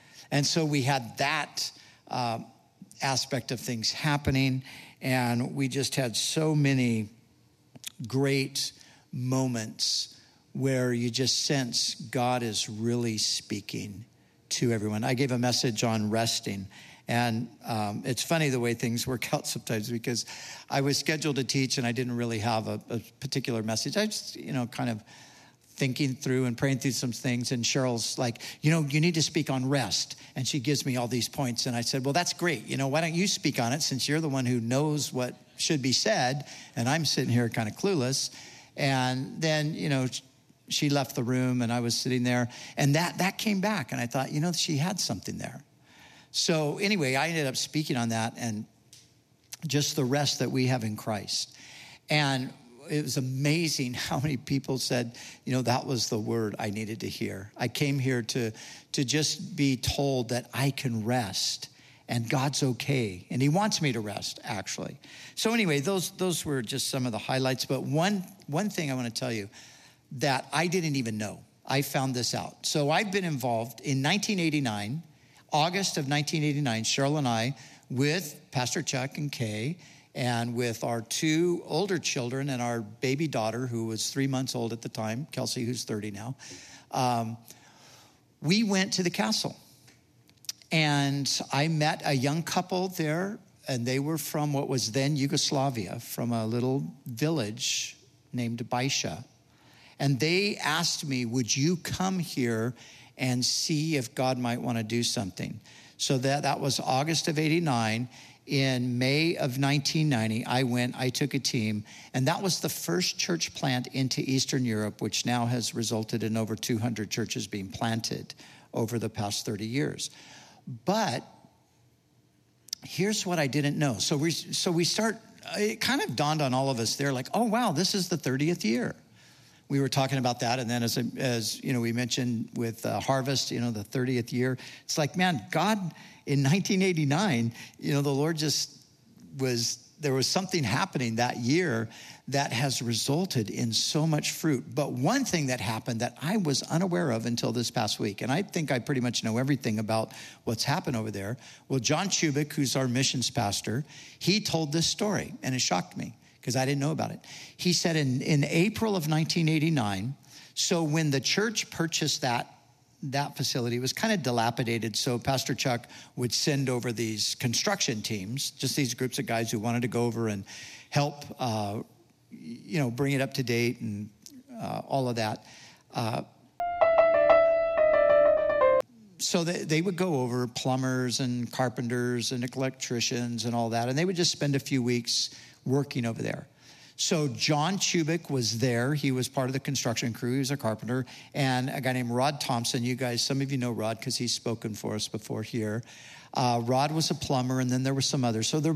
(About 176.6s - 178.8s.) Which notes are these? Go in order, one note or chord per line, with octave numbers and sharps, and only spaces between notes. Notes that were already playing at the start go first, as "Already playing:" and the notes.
Already playing: F5
E5
E5
D5
E5
D#5
D5
D5
D#5
D5
D5
C5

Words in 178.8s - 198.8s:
so they, they would go over plumbers and carpenters and electricians and all that, and they would just spend a few weeks working over there. So John Chubik was there. He was part of the construction crew. He was a carpenter. And a guy named Rod Thompson. You guys, some of you know Rod because he's spoken for us before here. Uh, Rod was a plumber, and then there were some others. So there were